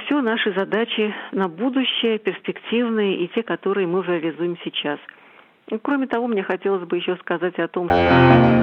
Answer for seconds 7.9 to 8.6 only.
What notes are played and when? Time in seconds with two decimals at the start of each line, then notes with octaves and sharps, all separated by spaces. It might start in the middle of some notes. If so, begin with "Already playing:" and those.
Already playing: F2
8.06 C3 F3
8.30 D#2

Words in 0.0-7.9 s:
все наши задачи на будущее, перспективные и те, которые мы реализуем сейчас– Кроме того, мне хотелось бы еще сказать о том,